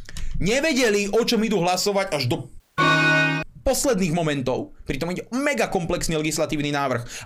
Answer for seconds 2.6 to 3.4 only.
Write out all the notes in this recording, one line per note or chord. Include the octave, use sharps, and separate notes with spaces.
D#3 C#4 D#4 F4 C#6 F#6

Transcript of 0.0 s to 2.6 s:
nevedeli, o čom idú hlasovať až do